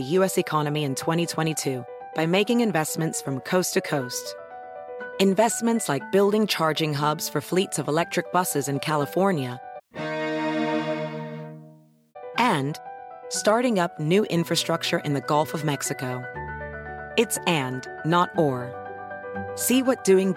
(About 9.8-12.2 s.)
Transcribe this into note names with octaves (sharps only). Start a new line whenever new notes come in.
D#3 A#3 D#4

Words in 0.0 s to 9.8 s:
U.S. economy in 2022 by making investments from coast to coast. Investments like building charging hubs for fleets of electric buses in California